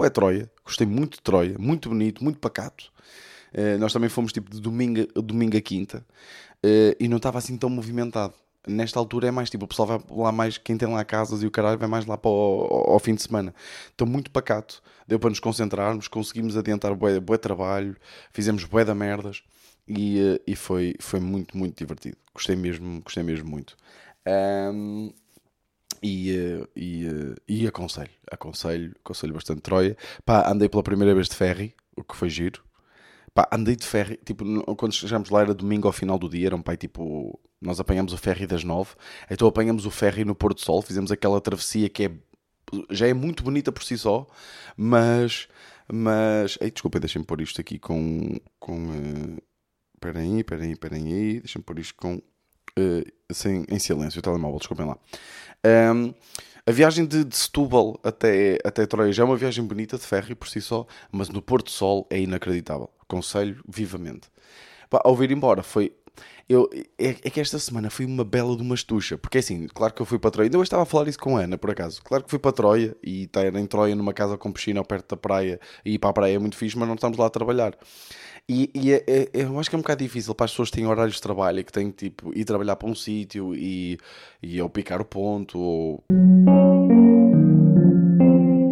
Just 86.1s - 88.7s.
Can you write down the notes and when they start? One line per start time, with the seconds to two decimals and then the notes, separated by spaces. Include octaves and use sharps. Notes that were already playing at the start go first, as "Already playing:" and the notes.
Already playing: F#3
86.47 C#4
86.90 A#3
87.33 D#3
87.76 F3
88.20 C4